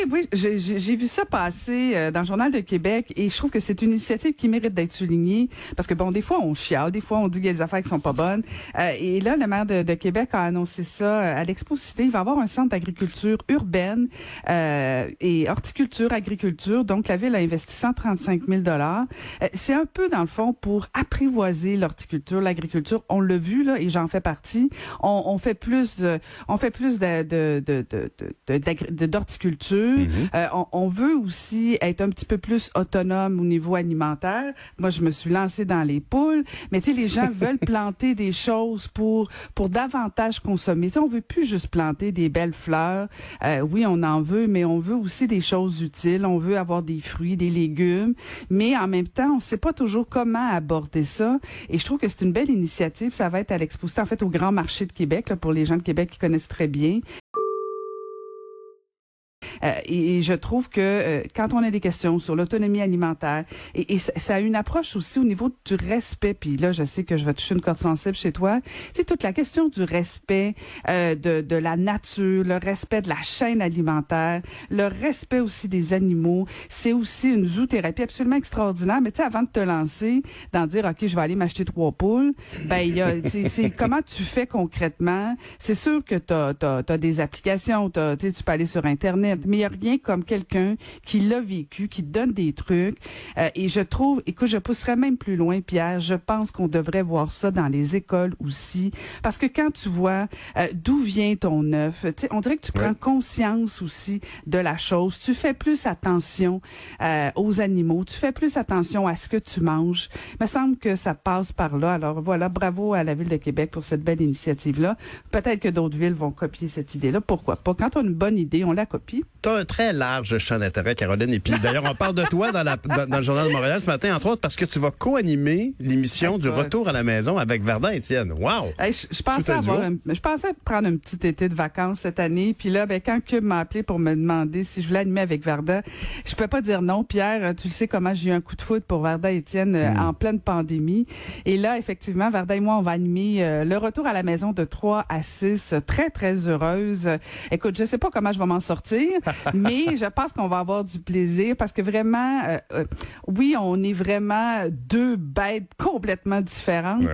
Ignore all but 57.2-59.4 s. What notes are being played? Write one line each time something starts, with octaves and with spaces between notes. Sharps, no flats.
G4 A4 D6